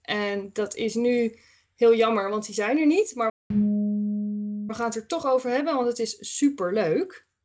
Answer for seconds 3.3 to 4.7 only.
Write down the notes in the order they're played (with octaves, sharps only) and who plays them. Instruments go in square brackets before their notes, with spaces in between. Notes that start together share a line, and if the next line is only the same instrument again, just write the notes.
[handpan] G#3